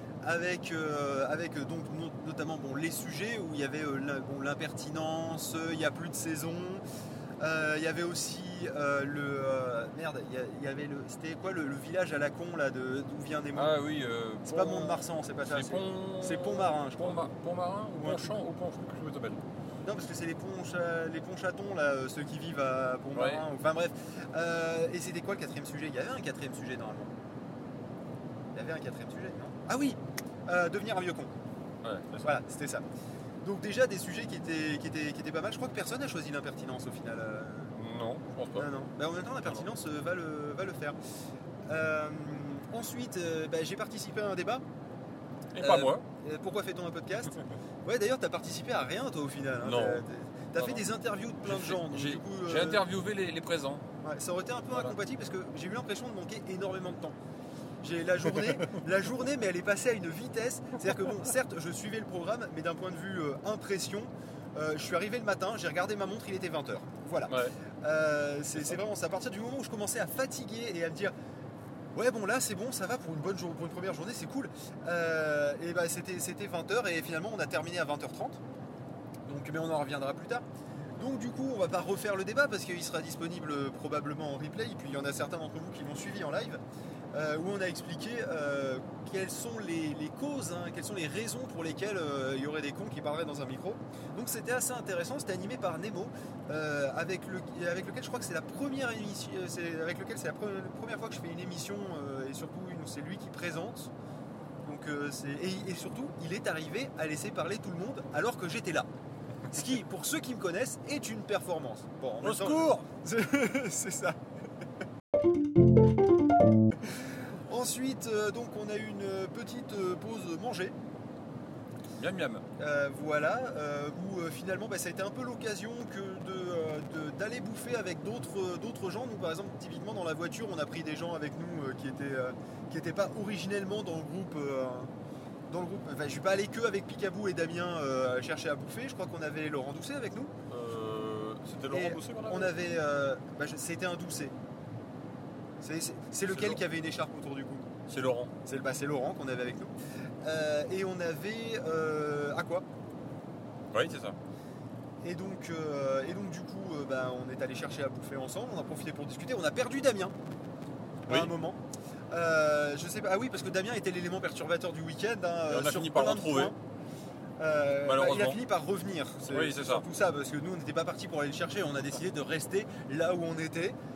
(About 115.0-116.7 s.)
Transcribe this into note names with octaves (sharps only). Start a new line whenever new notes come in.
D5
F4
D4
F2 C3 A3 F4
A4
G4
F4
D4
F5
A2 A3 D5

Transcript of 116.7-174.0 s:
Ensuite, euh, donc on a eu une petite euh, pause manger. Miam miam. Euh, voilà, euh, où euh, finalement bah, ça a été un peu l'occasion que de, euh, de- d'aller bouffer avec d'autres, d'autres gens. Nous par exemple, typiquement dans la voiture, on a pris des gens avec nous euh, qui étaient euh, qui n'étaient pas originellement dans le groupe. euh, dans le groupe. Enfin, je suis pas allé que avec Picabou et Damien euh, chercher à bouffer. Je crois qu'on avait Laurent Doucet avec nous. Euh, C'était Et Laurent Doucet qu'on avait On avait, euh, bah, c'était un Doucet. C'est, lequel qui avait une écharpe autour du cou C'est Laurent. C'est, le- bah, c'est Laurent qu'on avait avec nous. Euh, et on avait euh, Aqua. Oui, c'est ça. Et donc, euh, et donc du coup, euh, bah, on est allé chercher à bouffer ensemble, on a profité pour discuter. On a perdu Damien à Oui. un moment. Je sais pas. Ah oui, parce que Damien était l'élément perturbateur du week-end. hein, on a sur fini par le retrouver. Euh, bah, il a fini par revenir. Oui, c'est ça. surtout ça, parce que nous, on n'était pas parti pour aller le chercher. On a décidé de rester là où on était.